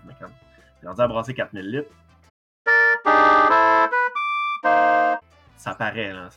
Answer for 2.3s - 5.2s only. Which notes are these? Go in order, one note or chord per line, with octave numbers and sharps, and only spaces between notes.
A#4 D5
D4 D#4 G4 G#4
E4 A4 C5
B4
D6
A#3 D#4 C5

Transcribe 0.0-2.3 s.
Mais quand tu rendu à brasser 4000 litres,